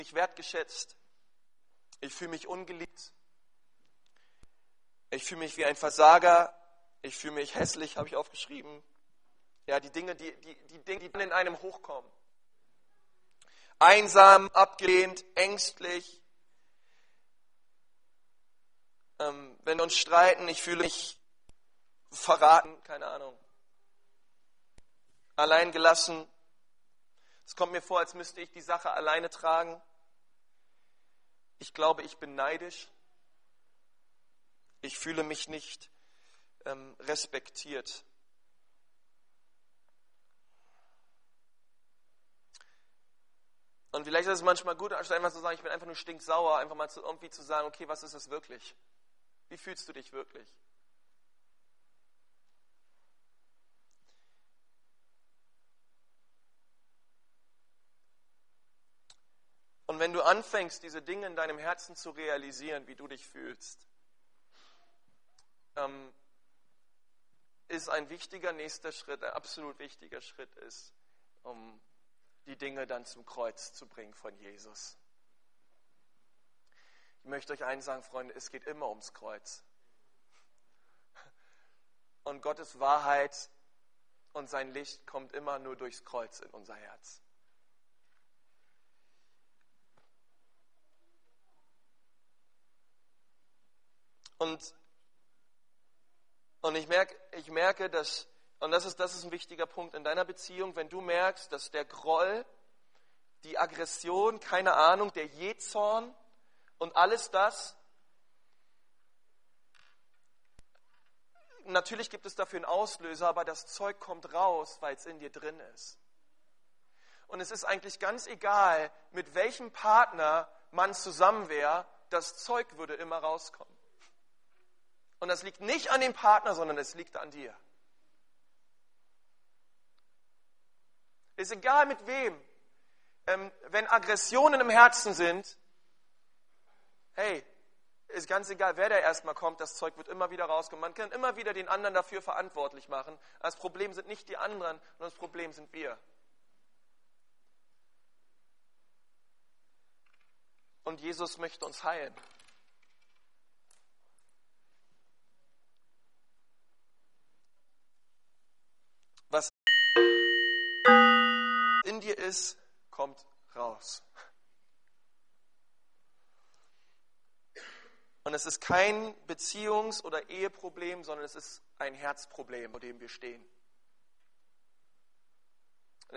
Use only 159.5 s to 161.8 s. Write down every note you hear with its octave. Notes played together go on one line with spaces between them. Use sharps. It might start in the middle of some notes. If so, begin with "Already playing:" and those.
A#6 F#7
F4 A#4
A#3 B4 D#6 F#6 B6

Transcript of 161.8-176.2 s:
in dir ist, kommt raus. Und es ist kein Beziehungs- oder Eheproblem, sondern es ist ein Herzproblem, vor dem wir stehen. Und